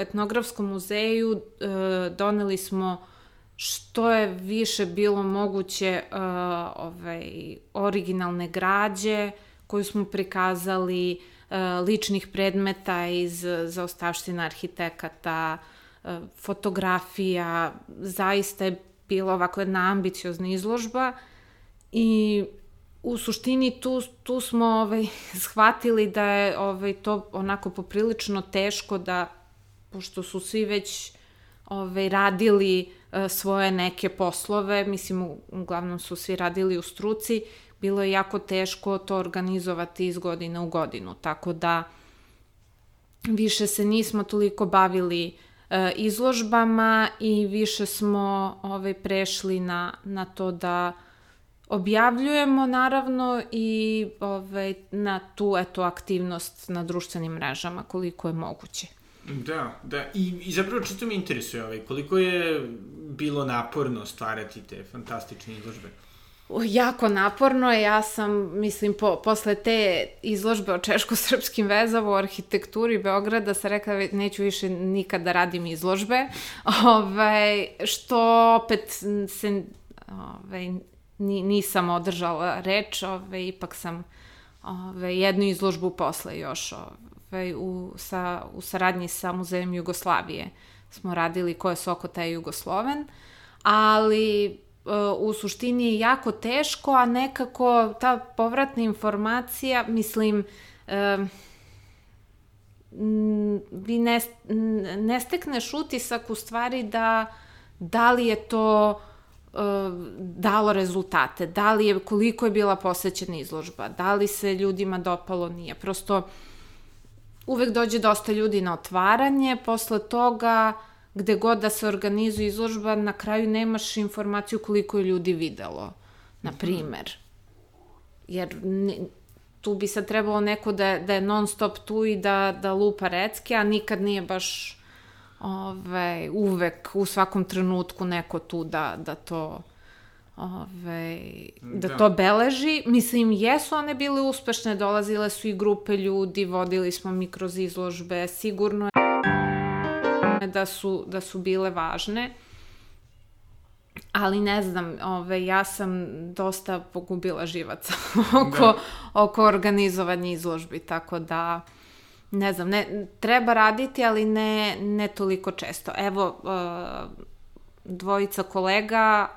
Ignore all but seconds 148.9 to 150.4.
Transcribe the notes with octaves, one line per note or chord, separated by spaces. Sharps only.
C4 F4 G4 A#4 D5
D2 G2 G4 G#6
D#4
C4 D4 A#4
F#3 G#3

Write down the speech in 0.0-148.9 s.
etnografskom muzeju, uh, doneli smo što je više bilo moguće uh, ovaj, originalne građe koju smo prikazali, uh, ličnih predmeta iz zaostavština arhitekata, uh, fotografija, zaista je bila ovako jedna ambiciozna izložba i u suštini tu, tu smo ovaj, shvatili da je ovaj, to onako poprilično teško da, pošto su svi već ovaj, radili e, svoje neke poslove, mislim, uglavnom su svi radili u struci, bilo je jako teško to organizovati iz godine u godinu, tako da više se nismo toliko bavili e, izložbama i više smo ovaj, prešli na, na to da objavljujemo naravno i ovaj, na tu eto aktivnost na društvenim mrežama koliko je moguće. Da, da. I, i zapravo čisto me interesuje ovaj, koliko je bilo naporno stvarati te fantastične izložbe. Jako naporno je, ja sam, mislim, po, posle te izložbe o češko-srpskim vezama u arhitekturi Beograda sam rekla "Ve- neću više nikad da radim izložbe, ovaj, što opet se ovaj, ni, nisam održala reč, ovaj, ipak sam ovaj, jednu izložbu posle još ovaj, u, sa, u saradnji sa Muzejem Jugoslavije smo radili ko je Sokota i Jugosloven, ali e, u suštini je jako teško, a nekako ta povratna informacija, mislim, e, vi ne, ne stekneš utisak u stvari da da li je to e, dalo rezultate, da li je, koliko je bila posećena izložba, da li se ljudima dopalo, nije. Prosto uvek dođe dosta ljudi na otvaranje, posle toga gde god da se organizuje izložba, na kraju nemaš informaciju koliko je ljudi videlo, na primer. Jer ne, tu bi sad trebalo neko da, da je non stop tu i da, da lupa recke, a nikad nije baš ove, uvek u svakom trenutku neko tu da, da to ove, da, da to beleži. Mislim, jesu one bile uspešne, dolazile su i grupe ljudi, vodili smo mi kroz izložbe, sigurno